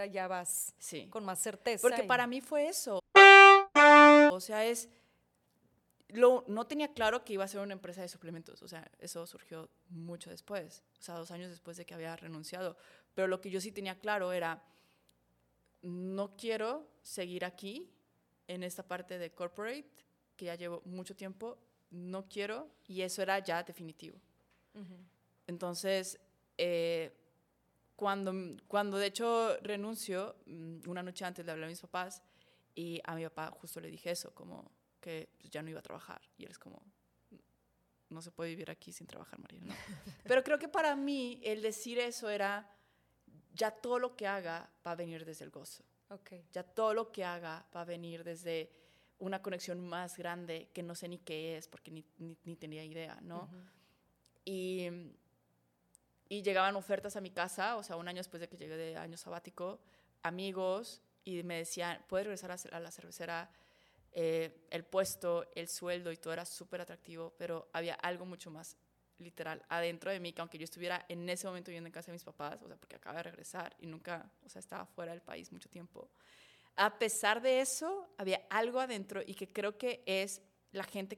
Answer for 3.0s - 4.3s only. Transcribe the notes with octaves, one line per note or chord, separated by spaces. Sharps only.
G4
D4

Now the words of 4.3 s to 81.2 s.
o sea, es... Lo, no tenía claro que iba a ser una empresa de suplementos, o sea, eso surgió mucho después, o sea, dos años después de que había renunciado. Pero lo que yo sí tenía claro era, no quiero seguir aquí, en esta parte de corporate, que ya llevo mucho tiempo, no quiero, y eso era ya definitivo. Entonces, eh, cuando, cuando de hecho renuncio, mm, una noche antes le hablé a mis papás y a mi papá justo le dije eso, como que pues, ya no iba a trabajar. Y él es como, no se puede vivir aquí sin trabajar, María. ¿no? Pero creo que para mí el decir eso era, ya todo lo que haga va a venir desde el gozo. Ya todo lo que haga va a venir desde una conexión más grande que no sé ni qué es, porque ni, ni, ni tenía idea, ¿no? y, y llegaban ofertas a mi casa, o sea, un año después de que llegué de año sabático, amigos, y me decían, ¿puedes regresar a la cervecera? Eh, el puesto, el sueldo y todo era súper atractivo, pero había algo mucho más literal adentro de mí, que aunque yo estuviera en ese momento viviendo en casa de mis papás, o sea, porque acaba de regresar y nunca, o sea, estaba fuera del país mucho tiempo, a pesar de eso, había algo adentro y que creo que es la gente